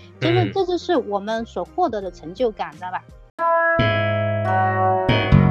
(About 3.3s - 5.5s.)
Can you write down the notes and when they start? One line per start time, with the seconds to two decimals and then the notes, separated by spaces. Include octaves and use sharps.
3.39 E4
3.79 G#2
4.45 F#3 F#4
5.09 G#2 D#3
5.32 F#1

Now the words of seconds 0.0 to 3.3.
就是这就是我们所获得的成就感，知道吧？